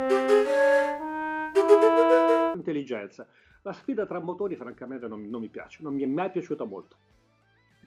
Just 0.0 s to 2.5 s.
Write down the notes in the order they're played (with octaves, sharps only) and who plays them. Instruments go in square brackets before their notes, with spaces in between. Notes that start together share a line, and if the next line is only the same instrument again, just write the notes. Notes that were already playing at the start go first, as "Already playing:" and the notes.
Already playing: [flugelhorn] C4
[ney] G4
G#4
[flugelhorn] D4 [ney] C#5
[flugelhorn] D#4
[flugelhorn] E4 [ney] G4
[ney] G#4
A4
A#4
B4
A#4